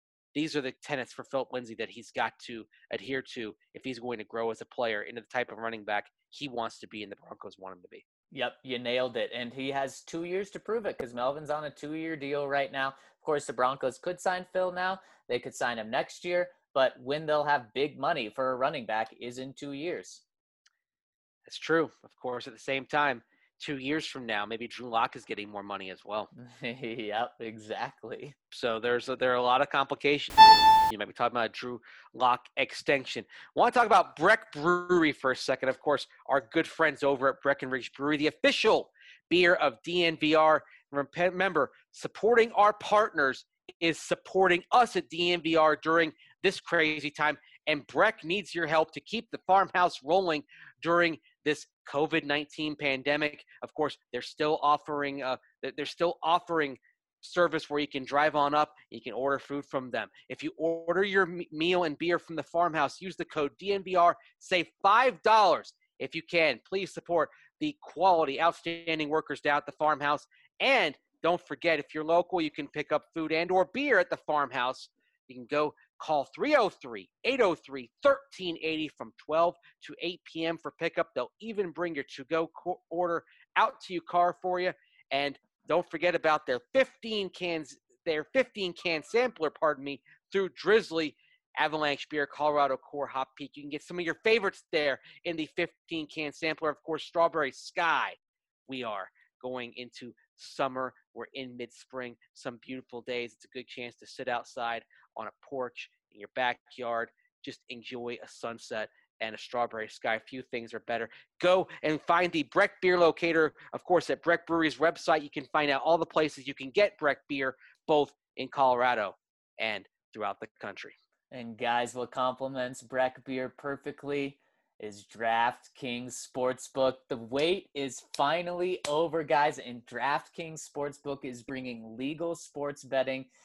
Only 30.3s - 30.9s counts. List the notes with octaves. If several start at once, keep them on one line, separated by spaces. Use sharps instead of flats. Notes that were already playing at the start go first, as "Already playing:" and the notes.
A5